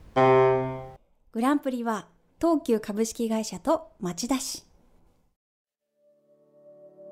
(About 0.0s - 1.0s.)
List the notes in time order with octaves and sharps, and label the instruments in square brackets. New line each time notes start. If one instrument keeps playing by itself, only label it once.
[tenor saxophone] C3